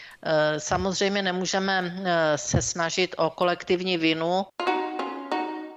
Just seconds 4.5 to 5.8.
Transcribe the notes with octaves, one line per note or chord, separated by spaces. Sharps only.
F4
D#4 F#4
C#4 F4
D#4 F#4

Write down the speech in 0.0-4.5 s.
Eh, samozřejmě nemůžeme se snažit o kolektivní vinu.